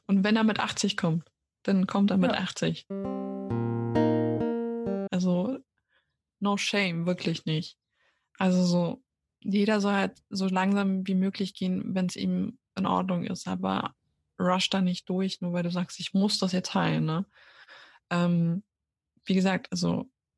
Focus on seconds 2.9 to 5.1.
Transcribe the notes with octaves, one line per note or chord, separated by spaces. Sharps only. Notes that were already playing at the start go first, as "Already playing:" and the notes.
Already playing: G3
C4
A#2
A#3 D#4
A#3
G3